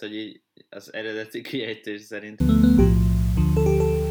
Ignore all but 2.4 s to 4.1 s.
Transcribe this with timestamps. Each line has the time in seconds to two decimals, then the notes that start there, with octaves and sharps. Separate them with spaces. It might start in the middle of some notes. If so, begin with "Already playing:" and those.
Already playing: D2 D3 F3 B3
2.49 A3
2.63 B3
2.78 B1 A2 F3 G4
3.37 D2 D3 F3
3.57 A4
3.66 G4
3.80 A4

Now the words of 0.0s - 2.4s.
hogy így az eredeti kiejtés szerint